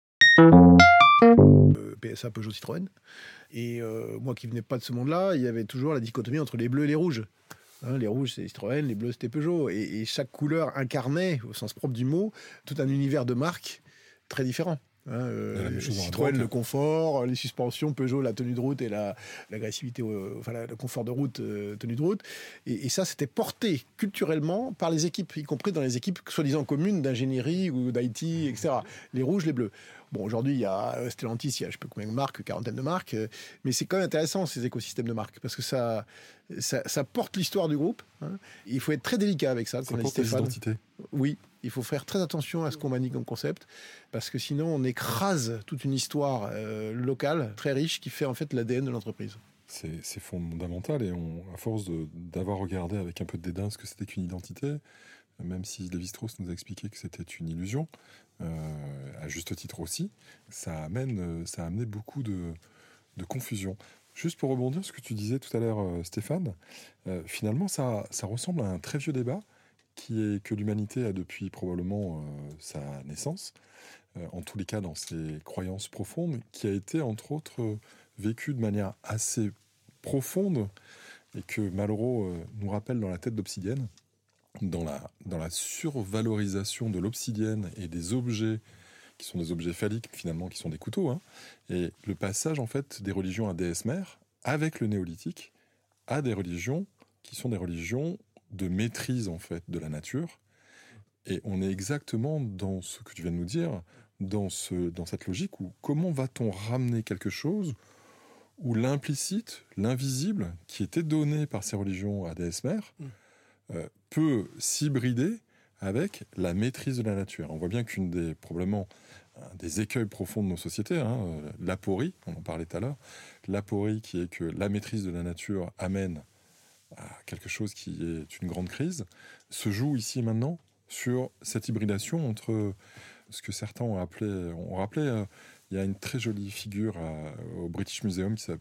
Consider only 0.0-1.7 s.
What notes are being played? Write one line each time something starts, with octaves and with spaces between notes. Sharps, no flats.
A#6
E3
F2
F5
D6
A#3
G1